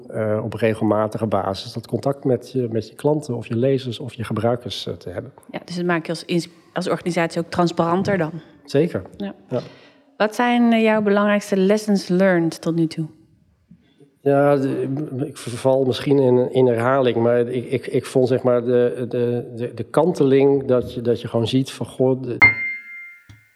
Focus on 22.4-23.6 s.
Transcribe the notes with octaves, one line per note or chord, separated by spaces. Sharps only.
C7